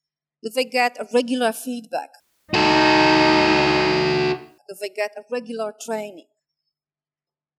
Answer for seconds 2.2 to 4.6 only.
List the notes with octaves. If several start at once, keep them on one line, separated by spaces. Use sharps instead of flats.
D#4 F#4 A4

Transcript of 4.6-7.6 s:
Do they get a regular training?